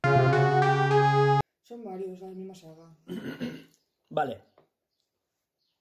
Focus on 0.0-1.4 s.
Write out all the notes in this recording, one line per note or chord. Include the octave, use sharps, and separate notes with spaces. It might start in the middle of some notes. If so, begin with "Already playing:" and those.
C#3 F4
C3
C#3
F#4
G4
G#4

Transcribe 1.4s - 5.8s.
Son varios, la misma saga. Vale.